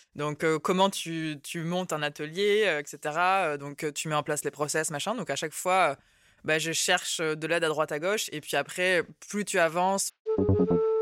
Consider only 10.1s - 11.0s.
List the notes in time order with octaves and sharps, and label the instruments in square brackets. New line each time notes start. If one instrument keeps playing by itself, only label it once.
[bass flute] A4
[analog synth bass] G2 [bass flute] G#4
[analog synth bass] G2
[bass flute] G#4
[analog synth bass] F#2
[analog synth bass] F2 [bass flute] A4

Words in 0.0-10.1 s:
Donc euh, comment tu tu montes un atelier, euh, etc. Donc tu mets en place les process, machin. Donc à chaque fois, bah, je cherche de l'aide à droite à gauche et puis après plus tu avances,